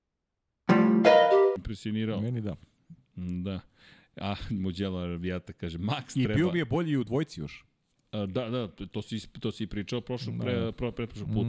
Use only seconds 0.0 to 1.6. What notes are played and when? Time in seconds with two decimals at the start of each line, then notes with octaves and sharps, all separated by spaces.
0.69 A2 F3 G3
1.05 A#4 B4 D#5 F5
1.31 G4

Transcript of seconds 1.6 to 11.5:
impresionirao. Meni da. Da. A, Muđela Ravijata kaže, Max treba... I bio mi je bolji u dvojci još. A, da, da, to si, to si pričao prošlog, pre, pre, pretprošlog puta.